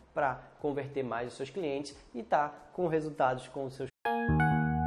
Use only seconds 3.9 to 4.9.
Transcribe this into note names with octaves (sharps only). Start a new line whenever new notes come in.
A#3 G#5
D#2
F#5
D#2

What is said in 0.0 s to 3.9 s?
para converter mais os seus clientes e estar tá com resultados com os seus